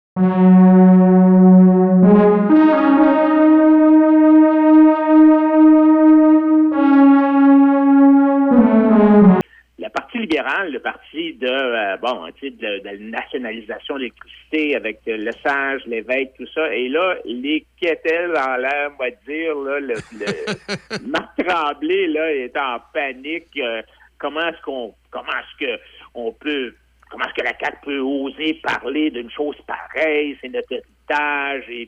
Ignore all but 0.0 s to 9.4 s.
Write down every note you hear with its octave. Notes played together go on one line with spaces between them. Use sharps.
F#3
G#3
D#4
C#4
D#4
C#4
B3
A3
G#3
F#3